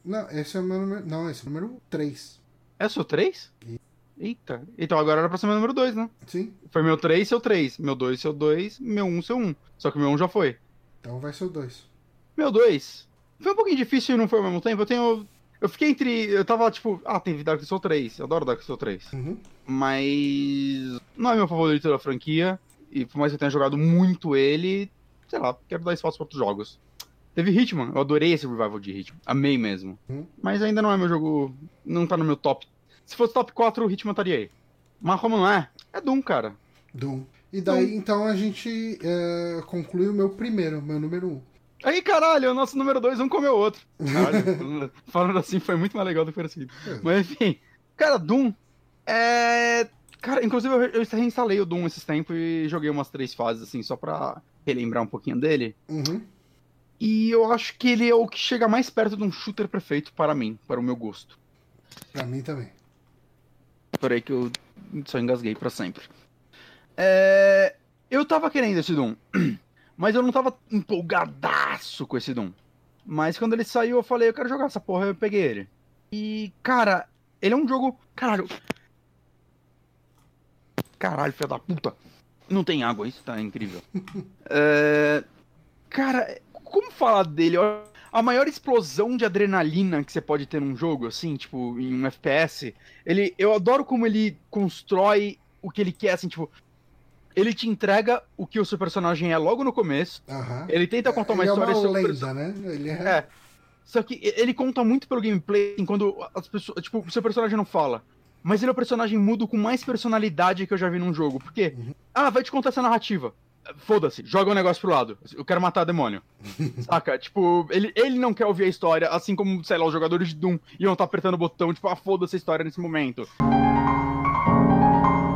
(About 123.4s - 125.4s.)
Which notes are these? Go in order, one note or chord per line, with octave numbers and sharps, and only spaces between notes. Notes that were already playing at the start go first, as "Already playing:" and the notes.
Already playing: D#2 C#3 C6
G5
G#5
A#5
C6
C#6
C6
F1 D#2 C#3 A#5
G5
G#5
A#5
C6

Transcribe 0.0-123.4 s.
Não, esse é o meu número. Não, esse é o número 3. É o seu 3? E- Eita. Então agora era pra ser meu número 2, né? Sim. Foi meu 3, seu 3. Meu 2, seu 2. Meu 1, seu 1. Só que o meu 1 já foi. Então vai ser o 2. Meu 2. Foi um pouquinho difícil e não foi ao mesmo tempo. Eu tenho. Eu fiquei entre. Eu tava tipo, ah, tem Dark Souls 3. Eu adoro Dark Souls 3. Uhum. Mas. Não é meu favorito da franquia. E por mais que eu tenha jogado muito ele, sei lá, quero dar espaço pra outros jogos. Teve Hitman, eu adorei esse revival de Hitman. Amei mesmo. Hum. Mas ainda não é meu jogo. Não tá no meu top. Se fosse top 4, o Hitman estaria aí. Mas como não é? É Doom, cara. Doom. E daí, então, a gente é, conclui o meu primeiro, meu número 1. Um. Aí, caralho, o nosso número 2 um comeu o outro. Caralho, falando assim foi muito mais legal do que era seguido. É. Mas enfim, cara, Doom é. Cara, inclusive eu, eu reinstalei o Doom esses tempos e joguei umas três fases, assim, só pra relembrar um pouquinho dele. Uhum. E eu acho que ele é o que chega mais perto de um shooter perfeito para mim, para o meu gosto. Pra mim também. Peraí que eu só engasguei pra sempre. É... Eu tava querendo esse Doom, mas eu não tava empolgadaço com esse Doom. Mas quando ele saiu, eu falei, eu quero jogar essa porra, eu peguei ele. E, cara, ele é um jogo. Caralho. Caralho, filho da puta. Não tem água, isso tá incrível. é... Cara, como falar dele? A maior explosão de adrenalina que você pode ter num jogo, assim, tipo, em um FPS. Ele, eu adoro como ele constrói o que ele quer, assim, tipo. Ele te entrega o que o seu personagem é logo no começo. Ele tenta contar uma Ele história é uma sobre lenda, né? Ele é... é. Só que ele conta muito pelo gameplay, assim, quando as pessoas. Tipo, o seu personagem não fala. Mas ele é o personagem mudo com mais personalidade que eu já vi num jogo. Por quê? Ah, vai te contar essa narrativa. Foda-se, joga o negócio pro lado. Eu quero matar demônio. Saca? Tipo, ele, ele não quer ouvir a história, assim como, sei lá, os jogadores de Doom iam estar apertando o botão, tipo, ah, foda-se a história nesse momento.